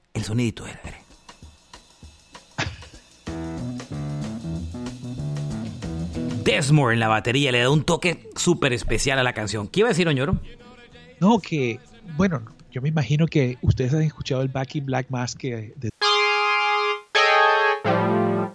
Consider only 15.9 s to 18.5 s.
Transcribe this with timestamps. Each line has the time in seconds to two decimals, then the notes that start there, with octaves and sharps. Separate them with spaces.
16.01 G#4 C6 D6 D#6 F6
17.15 G#4 A4 C#5 D#5 G5 G#5
17.84 A2 F3 G3